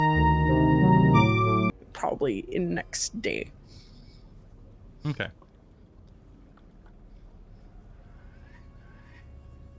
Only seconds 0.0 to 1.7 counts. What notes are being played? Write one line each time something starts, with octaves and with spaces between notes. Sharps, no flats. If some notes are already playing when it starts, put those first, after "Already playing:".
Already playing: D#3 A#5
D2
C3
F#3
A2 D6
A2